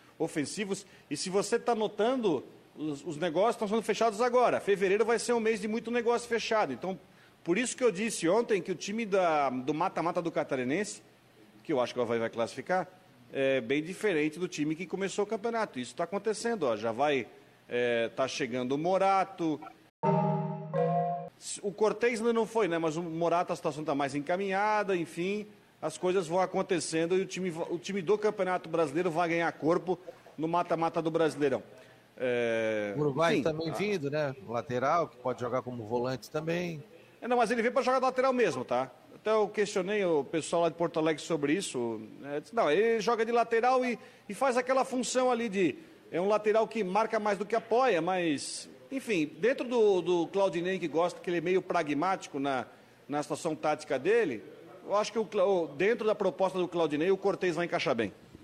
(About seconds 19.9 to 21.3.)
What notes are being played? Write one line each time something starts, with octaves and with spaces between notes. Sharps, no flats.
D#3 F3 G3 G4 D#5 G#5
E3 B4 F5